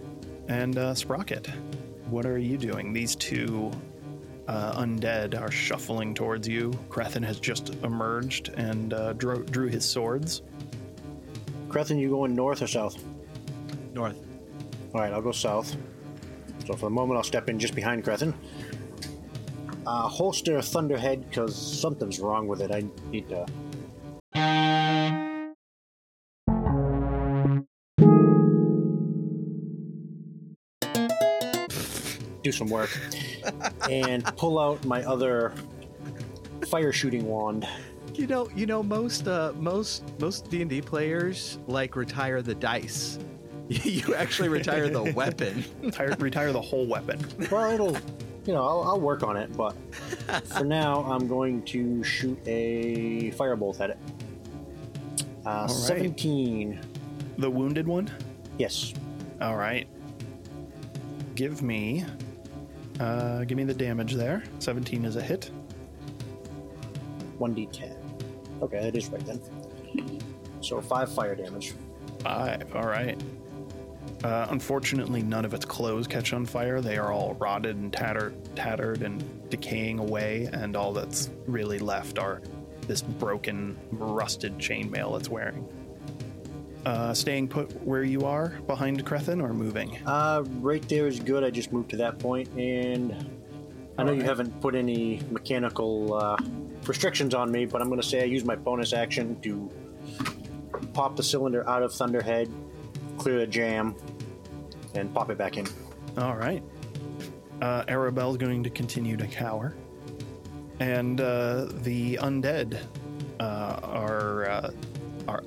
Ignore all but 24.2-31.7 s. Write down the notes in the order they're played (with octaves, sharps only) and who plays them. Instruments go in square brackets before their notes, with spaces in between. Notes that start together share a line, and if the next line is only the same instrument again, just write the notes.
[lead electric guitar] D#3 [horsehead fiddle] D#4 [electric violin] G5
[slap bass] F1 F3 [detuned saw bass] A3
[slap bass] A#1 [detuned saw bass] C#3
[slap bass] C#4
[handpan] D#3 F3 G#3 A3 G#4
[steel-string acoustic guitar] D3
A#3
E5
G#4
B3
F4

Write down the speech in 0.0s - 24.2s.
and uh, Sprocket. What are you doing? These two uh, undead are shuffling towards you. Crethin has just emerged and uh, drew, drew his swords. Crethin, you going north or south? North. All right, I'll go south. So for the moment, I'll step in just behind Crethin. Uh, holster Thunderhead because something's wrong with it. I need to